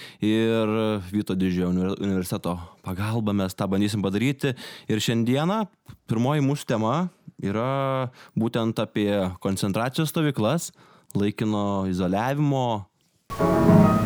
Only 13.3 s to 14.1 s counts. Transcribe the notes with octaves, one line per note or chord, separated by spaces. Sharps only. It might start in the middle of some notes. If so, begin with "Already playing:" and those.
Already playing: C#6
F#2 C#3 E3
A#1
G#2 D#3
D#6